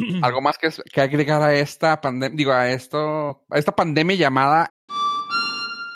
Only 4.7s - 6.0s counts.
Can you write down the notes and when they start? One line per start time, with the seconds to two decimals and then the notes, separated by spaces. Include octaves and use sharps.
4.91 D6
5.32 F6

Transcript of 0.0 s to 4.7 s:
algo más que, que, agregar a esta pandemia, digo, a esto, a esta pandemia llamada